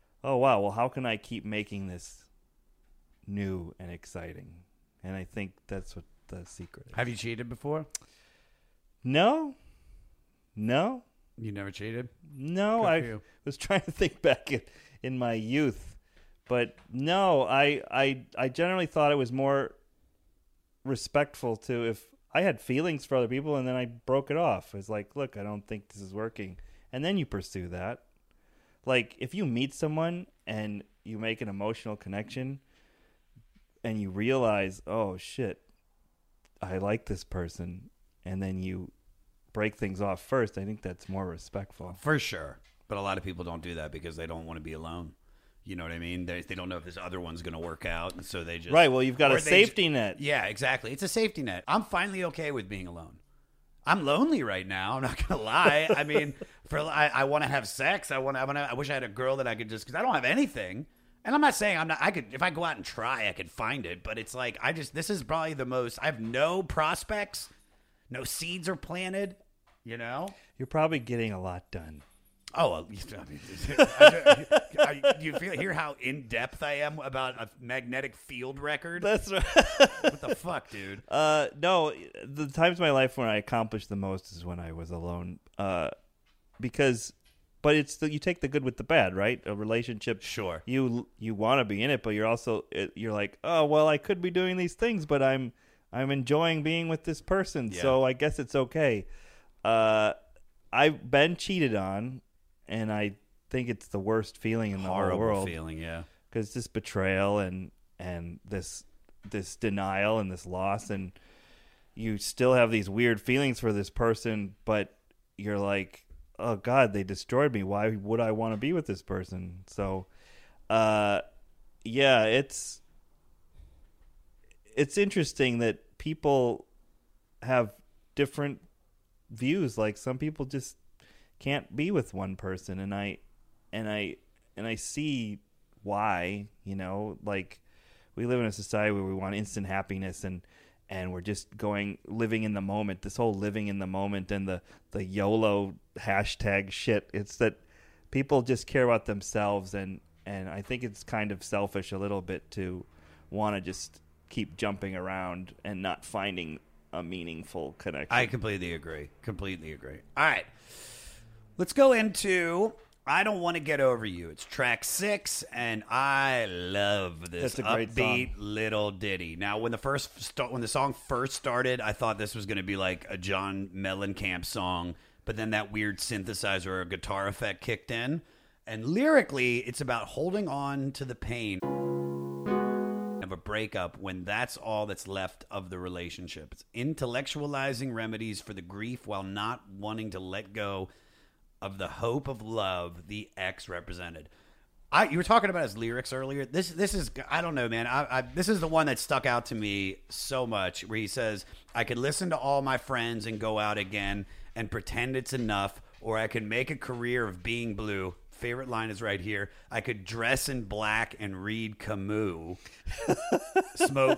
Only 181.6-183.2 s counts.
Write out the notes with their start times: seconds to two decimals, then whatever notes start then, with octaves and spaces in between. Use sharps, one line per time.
181.62 C#3 G#3 C#4 F4 B4
182.46 G#3 B3 F#4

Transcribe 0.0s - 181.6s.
oh wow, well, how can I keep making this new and exciting? And I think that's what the secret is. Have you cheated before? No, no, You never cheated. no. Good I was trying to think back in, in my youth, but no. I I I generally thought it was more respectful to if I had feelings for other people and then I broke it off. It's like, look, I don't think this is working, and then you pursue that. Like if you meet someone and you make an emotional connection, and you realize, oh shit, I like this person, and then you break things off first. I think that's more respectful. For sure. But a lot of people don't do that because they don't want to be alone. You know what I mean? They, they don't know if this other one's going to work out, and so they just Right, well, you've got a safety ju- net. Yeah, exactly. It's a safety net. I'm finally okay with being alone. I'm lonely right now. I'm not gonna lie. I mean, for I, I want to have sex. I want. I want. I wish I had a girl that I could just because I don't have anything. And I'm not saying I'm not. I could if I go out and try, I could find it. But it's like I just. This is probably the most. I have no prospects. No seeds are planted. You know. You're probably getting a lot done. Oh, I mean, I- I- you feel hear how in depth I am about a magnetic field record? That's right. what the fuck, dude? Uh, no, the times in my life when I accomplished the most is when I was alone. Uh, because, but it's the, you take the good with the bad, right? A relationship, sure. You you want to be in it, but you're also you're like, oh well, I could be doing these things, but I'm I'm enjoying being with this person, Yeah. so I guess it's okay. Uh, I've been cheated on, and I think it's the worst feeling in the whole world. feeling, yeah. because this betrayal and and this this denial and this loss and you still have these weird feelings for this person but you're like oh god they destroyed me why would i want to be with this person so uh yeah it's it's interesting that people have different views like some people just can't be with one person and i and i and i see why you know like we live in a society where we want instant happiness and and we're just going living in the moment this whole living in the moment and the the yolo hashtag shit it's that people just care about themselves and and i think it's kind of selfish a little bit to want to just keep jumping around and not finding a meaningful connection I completely agree. Completely agree. All right. Let's go into I Don't Want to Get Over You. It's track six, and I love this That's a great upbeat little ditty. Now, when the first start, when the song first started, I thought this was going to be like a John Mellencamp song, but then that weird synthesizer or guitar effect kicked in. And lyrically, it's about holding on to the pain